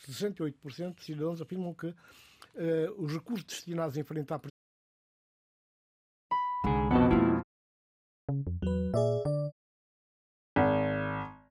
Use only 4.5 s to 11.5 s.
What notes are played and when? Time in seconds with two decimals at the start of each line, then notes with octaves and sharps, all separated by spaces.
6.31 B5
6.64 C2 G#2 D3 G#4
6.91 F2 B2 B3 D#5 F#5 A5
7.11 G#3 A#3 E4 F4
8.29 C#3
8.47 F2
8.62 E2 F#3 B4
8.94 A#2 G#4 D5 E5
9.25 D3 D5
10.56 G#1